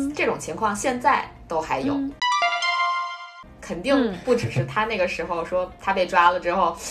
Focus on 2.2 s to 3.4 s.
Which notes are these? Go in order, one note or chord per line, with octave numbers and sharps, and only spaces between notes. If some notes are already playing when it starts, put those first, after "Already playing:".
B5
D6
F5
F5
C6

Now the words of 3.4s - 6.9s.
肯定不只是他那个时候说他被抓了之后